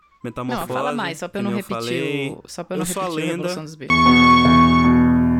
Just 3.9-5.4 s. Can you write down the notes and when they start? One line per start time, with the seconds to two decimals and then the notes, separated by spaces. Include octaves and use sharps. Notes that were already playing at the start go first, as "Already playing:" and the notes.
Already playing: E2 C#6
4.05 B2 B3
4.45 E2
4.84 B2 B3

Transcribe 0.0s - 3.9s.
Metamorfose. Não, fala mais, só pra eu não repetir falei. o- só pra eu não a repetir a Lenda, Revolução dos Bichos.